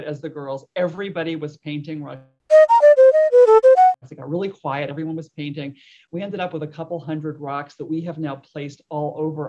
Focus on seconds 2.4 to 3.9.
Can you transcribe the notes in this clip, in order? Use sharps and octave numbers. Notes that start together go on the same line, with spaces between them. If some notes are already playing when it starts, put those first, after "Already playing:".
D#5
A#5
D5
C5
D#5
B4
A4
C5
F#5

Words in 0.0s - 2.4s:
it as the girls. Everybody was painting rocks.